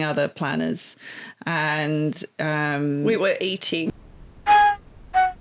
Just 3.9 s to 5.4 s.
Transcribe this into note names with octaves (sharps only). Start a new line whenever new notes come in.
G#5
F#5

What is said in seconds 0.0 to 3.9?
other planners and um, we were eating.